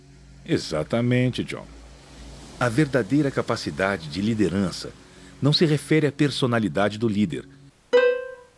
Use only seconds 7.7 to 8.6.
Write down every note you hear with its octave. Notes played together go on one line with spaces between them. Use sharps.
B4 C5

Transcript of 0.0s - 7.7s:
Exatamente, John. A verdadeira capacidade de liderança não se refere à personalidade do líder,